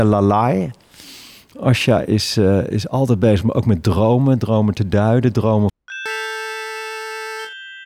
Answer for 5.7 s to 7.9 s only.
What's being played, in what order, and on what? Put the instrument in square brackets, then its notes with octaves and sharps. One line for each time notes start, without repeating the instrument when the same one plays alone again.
[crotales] F#6 G6 E7
[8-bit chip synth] A4 [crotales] G6 B6 F7
[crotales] G7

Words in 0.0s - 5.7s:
Lalai. Asja is, is altijd bezig, maar ook met dromen. Dromen te duiden, dromen